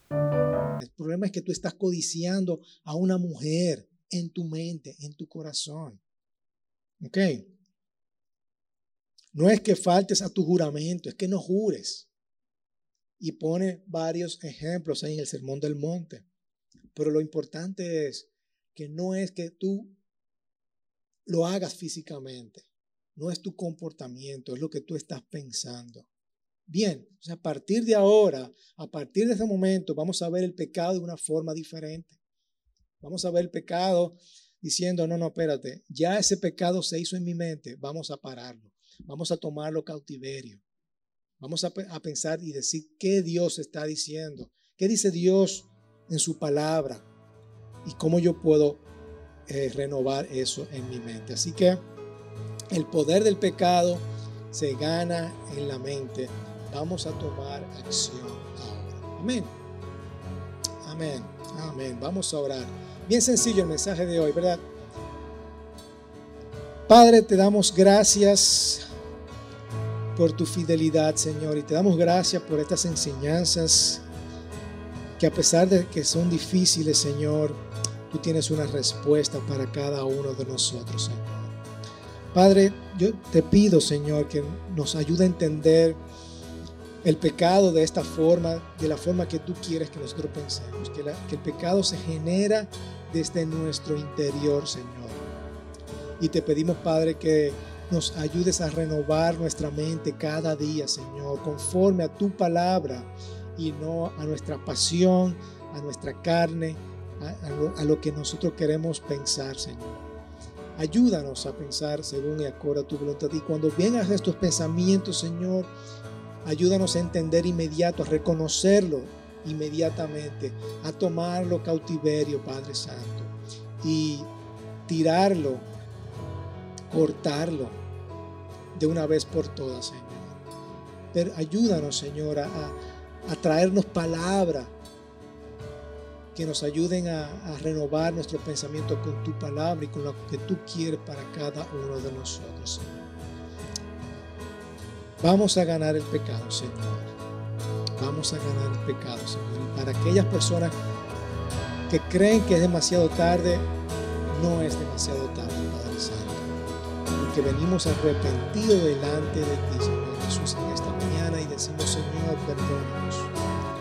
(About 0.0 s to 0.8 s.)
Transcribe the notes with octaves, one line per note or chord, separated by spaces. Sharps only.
D3 D5
B3 D5
D5
D2 D#5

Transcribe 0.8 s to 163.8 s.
El problema es que tú estás codiciando a una mujer en tu mente, en tu corazón. ¿Ok? No es que faltes a tu juramento, es que no jures. Y pone varios ejemplos ahí en el Sermón del Monte. Pero lo importante es que no es que tú lo hagas físicamente, no es tu comportamiento, es lo que tú estás pensando. Bien, a partir de ahora, a partir de ese momento, vamos a ver el pecado de una forma diferente. Vamos a ver el pecado diciendo, no, no, espérate, ya ese pecado se hizo en mi mente, vamos a pararlo, vamos a tomarlo cautiverio. Vamos a, pensar y decir qué Dios está diciendo, qué dice Dios en su palabra y cómo yo puedo eh, renovar eso en mi mente. Así que el poder del pecado se gana en la mente. Vamos a tomar acción ahora. Amén. Amén. Amén. Vamos a orar. Bien sencillo el mensaje de hoy, ¿verdad? Padre, te damos gracias por tu fidelidad, Señor, y te damos gracias por estas enseñanzas que a pesar de que son difíciles, Señor, tú tienes una respuesta para cada uno de nosotros, Señor. Padre, yo te pido, Señor, que nos ayude a entender el pecado de esta forma, de la forma que tú quieres que nosotros pensemos, que, que el pecado se genera desde nuestro interior, Señor. Y te pedimos, Padre, que nos ayudes a renovar nuestra mente cada día, Señor, conforme a tu palabra y no a nuestra pasión, a nuestra carne, a, lo, que nosotros queremos pensar, Señor. Ayúdanos a pensar según y acorde a tu voluntad. Y cuando vengas estos pensamientos, Señor, ayúdanos a entender inmediato, a reconocerlo inmediatamente, a tomarlo cautiverio, Padre Santo, y tirarlo, cortarlo de una vez por todas, Señor. Pero ayúdanos, Señor, a, a traernos palabra que nos ayuden a, renovar nuestro pensamiento con tu palabra y con lo que tú quieres para cada uno de nosotros, Señor. Vamos a ganar el pecado, Señor. Vamos a ganar el pecado, Señor. Y para aquellas personas que creen que es demasiado tarde, no es demasiado tarde, Padre Santo. Porque venimos arrepentidos delante de ti, Señor Jesús, en esta mañana y decimos, Señor, perdónanos.